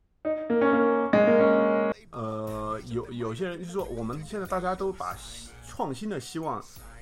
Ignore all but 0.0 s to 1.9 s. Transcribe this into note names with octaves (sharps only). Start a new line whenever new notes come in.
D#4
A#3
C#4
A#3
G#3
A#3
C#4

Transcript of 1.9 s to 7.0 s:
呃，有有些人就是说，我们现在大家都把创新的希望